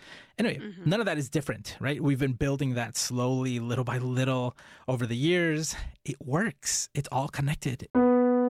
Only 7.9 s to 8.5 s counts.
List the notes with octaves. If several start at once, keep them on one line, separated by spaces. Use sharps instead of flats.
B3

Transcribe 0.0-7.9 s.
Anyway, mm-hmm. none of that is different, right? We've been building that slowly, little by little over the years. It works. It's all connected.